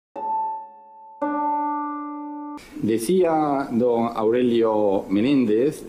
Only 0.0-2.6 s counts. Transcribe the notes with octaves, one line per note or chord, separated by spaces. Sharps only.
A5
D4